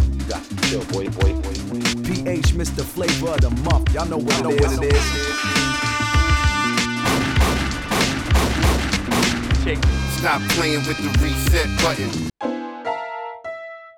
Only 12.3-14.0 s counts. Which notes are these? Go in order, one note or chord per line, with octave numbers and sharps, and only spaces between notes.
B3 D4 E4 C5 G#5
A#4 E5 F5 A5 A#5
E5